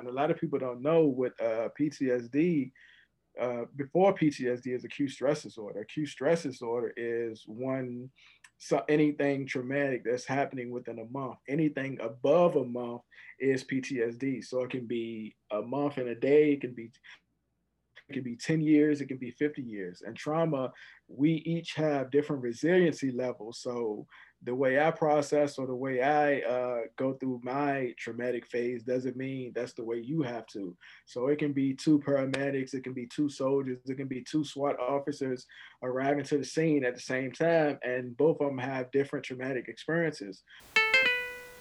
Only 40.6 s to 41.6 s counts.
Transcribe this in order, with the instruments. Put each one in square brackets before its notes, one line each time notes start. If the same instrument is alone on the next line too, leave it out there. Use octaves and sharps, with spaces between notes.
[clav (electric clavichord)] A4
C5
B4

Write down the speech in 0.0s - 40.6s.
And a lot of people don't know what uh, PTSD uh, before PTSD is acute stress disorder. Acute stress disorder is one so anything traumatic that's happening within a month. Anything above a month is PTSD. So it can be a month and a day. It can be it can be 10 years, it can be 50 years. And trauma, we each have different resiliency levels. So the way I process or the way I uh, go through my traumatic phase doesn't mean that's the way you have to. So it can be two paramedics, it can be two soldiers, it can be two SWAT officers arriving to the scene at the same time, and both of them have different traumatic experiences.